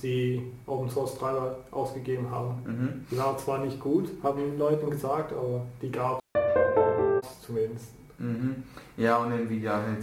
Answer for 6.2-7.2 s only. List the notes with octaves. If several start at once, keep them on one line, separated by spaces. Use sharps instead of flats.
D5
C5
A4
G4